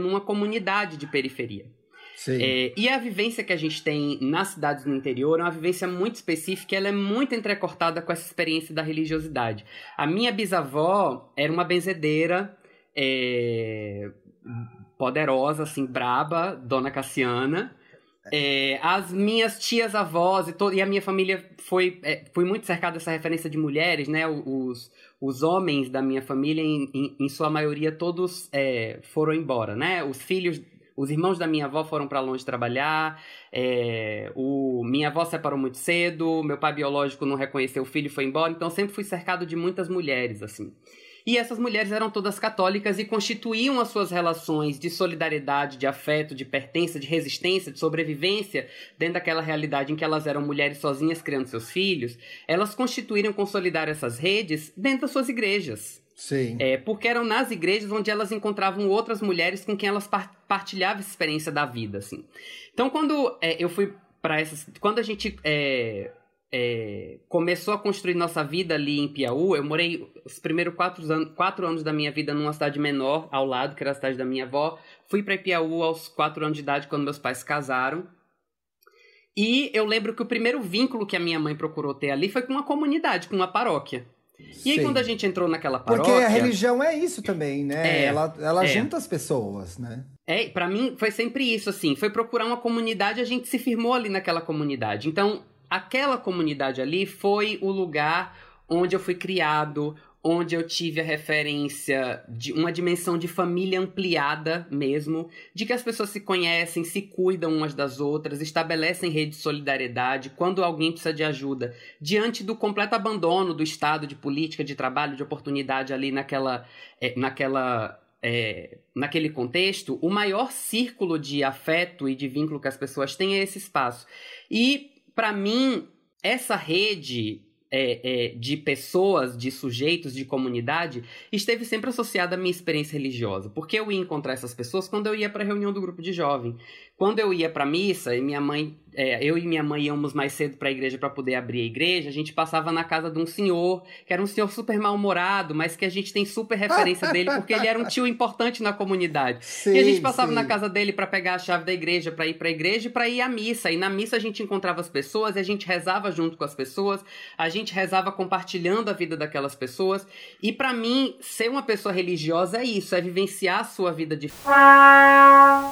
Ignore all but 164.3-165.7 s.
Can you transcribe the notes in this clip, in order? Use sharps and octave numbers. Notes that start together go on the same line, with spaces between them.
C#4